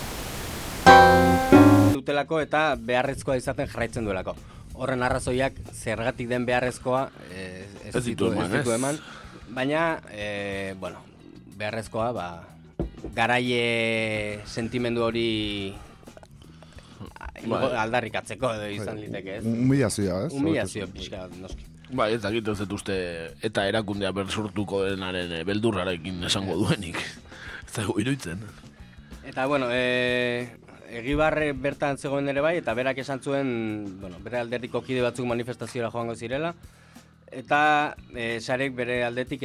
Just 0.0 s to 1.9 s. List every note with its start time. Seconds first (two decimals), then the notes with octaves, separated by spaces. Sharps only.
0.87 F2 C4 F#4 B4 G5 B5 C#6
1.52 G#2 C#4 D4 F#4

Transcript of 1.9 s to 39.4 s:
dutelako eta beharrezkoa izaten jarraitzen duelako. Horren arrazoiak zergatik den beharrezkoa e, ez, Ez ditu eman, ez ditu eman. Baina, e, bueno, beharrezkoa, ba, garaie sentimendu hori Bai. aldarrikatzeko edo izan liteke, ez? Humilazioa, ez? Humilazio pixka, noski. Bai, ez dakit ez dut uste eta erakundea bersurtuko denaren eh, beldurrarekin esango duenik. Ez dago iruditzen. Eta, bueno, e, egibarre bertan zegoen ere bai, eta berak esan zuen, bueno, bere alderdiko kide batzuk manifestazioa joango zirela, eta e, sarek bere aldetik